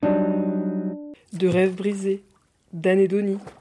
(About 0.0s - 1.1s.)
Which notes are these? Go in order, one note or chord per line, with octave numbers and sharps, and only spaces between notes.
F#3 G3 D4 D#4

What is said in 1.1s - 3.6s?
de rêves brisés, d'anédonie,